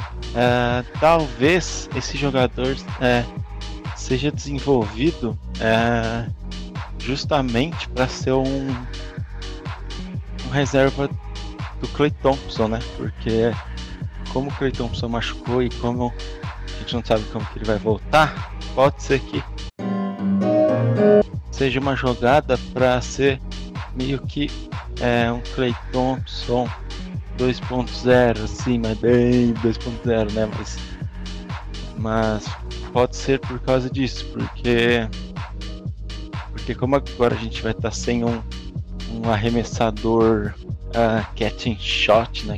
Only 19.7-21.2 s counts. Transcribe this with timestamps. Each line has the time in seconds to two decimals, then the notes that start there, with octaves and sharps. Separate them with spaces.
19.79 G3 B3 F4
20.19 G2
20.41 D#4 F#4 C#5
20.68 A#2 A#3 C4 G#5
20.95 E2 C#3 G#3 G4 D5 F#5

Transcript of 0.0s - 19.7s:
É, talvez esse jogador é, seja desenvolvido é, justamente para ser um, um, reserva do Clay Thompson, né? Porque como o Clay Thompson machucou e como gente não sabe como que ele vai voltar, pode ser que